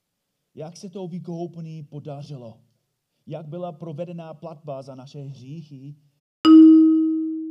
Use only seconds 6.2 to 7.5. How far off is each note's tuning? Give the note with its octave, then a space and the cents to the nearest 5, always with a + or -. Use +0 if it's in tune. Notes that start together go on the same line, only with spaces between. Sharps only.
D#4 +40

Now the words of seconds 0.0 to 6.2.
Jak se to vykoupení podařilo? Jak byla provedená platba za naše hříchy?